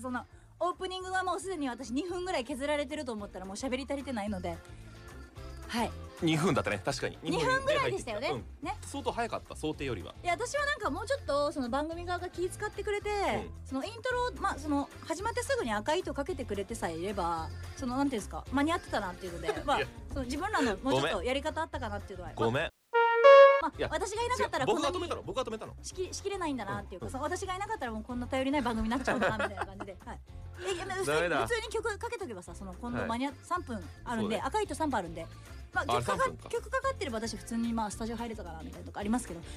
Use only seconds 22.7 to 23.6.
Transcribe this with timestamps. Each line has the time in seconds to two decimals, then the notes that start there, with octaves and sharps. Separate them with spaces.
22.94 A#4
23.24 C#5